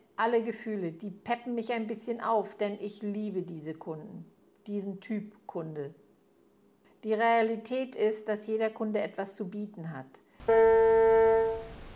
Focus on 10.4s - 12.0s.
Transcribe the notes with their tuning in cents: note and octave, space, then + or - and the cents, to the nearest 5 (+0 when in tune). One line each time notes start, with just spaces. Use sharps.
A3 +35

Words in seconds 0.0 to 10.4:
alle Gefühle, die peppen mich ein bisschen auf, denn ich liebe diese Kunden, diesen Typ Kunde. Die Realität ist, dass jeder Kunde etwas zu bieten hat.